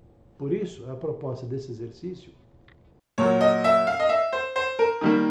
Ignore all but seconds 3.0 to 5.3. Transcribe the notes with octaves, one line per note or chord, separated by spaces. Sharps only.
A#2 F#3 A#3 C#5
D#5
E5
F5
D#5
E5
C5
C5
A#4
D#3 G3 A#3